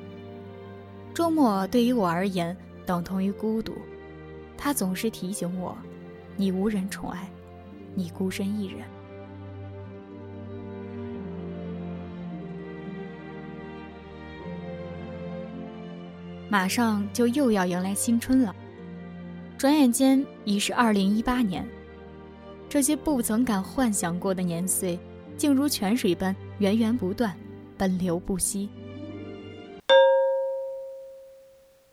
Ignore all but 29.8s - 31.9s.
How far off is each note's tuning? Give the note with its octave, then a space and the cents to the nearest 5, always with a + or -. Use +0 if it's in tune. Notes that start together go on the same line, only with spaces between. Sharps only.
C5 +45 A#5 +0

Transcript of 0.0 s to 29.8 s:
周末对于我而言等同于孤独，他总是提醒我：“你无人宠爱，你孤身一人。”马上就又要迎来新春了，转眼间已是二零一八年。这些不曾敢幻想过的年岁，竟如泉水般源源不断，奔流不息。